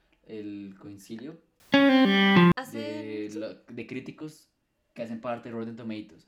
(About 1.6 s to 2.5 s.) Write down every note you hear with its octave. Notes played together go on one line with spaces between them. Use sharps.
C#4
C4
G3
F3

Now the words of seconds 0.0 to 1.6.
el concilio